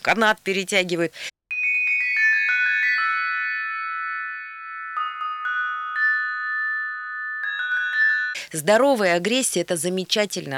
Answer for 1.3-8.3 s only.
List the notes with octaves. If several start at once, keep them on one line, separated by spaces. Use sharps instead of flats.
D#7
C#7
D#7
C#7
B6
A6
G#6
F#6
G#6
B6
E6
D#6
D#6
F#6
A6
G#6
F#6
F#6
G#6
A6
G#6
F#6